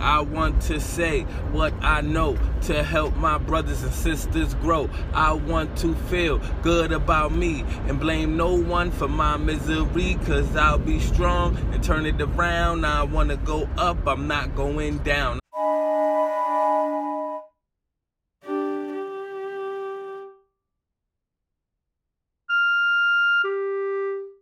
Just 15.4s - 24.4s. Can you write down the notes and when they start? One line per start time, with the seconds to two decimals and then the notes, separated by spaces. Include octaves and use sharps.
15.54 D4 D#5 G#5 B5
18.44 D4 G4
18.93 G4
22.50 F6
23.44 G4